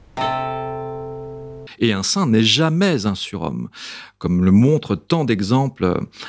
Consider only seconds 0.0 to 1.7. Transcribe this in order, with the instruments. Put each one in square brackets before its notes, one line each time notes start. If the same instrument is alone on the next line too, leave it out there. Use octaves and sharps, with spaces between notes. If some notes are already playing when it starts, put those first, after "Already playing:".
[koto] C3 A4